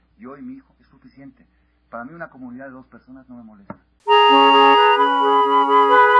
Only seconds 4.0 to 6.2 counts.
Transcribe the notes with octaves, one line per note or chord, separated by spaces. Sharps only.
G#4 A#5
C#4
G#4
B4
C#4 B5
G#4
C#4
G#4
B4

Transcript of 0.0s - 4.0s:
yo y mi hijo, es suficiente. Para mí una comunidad de dos personas no me molesta,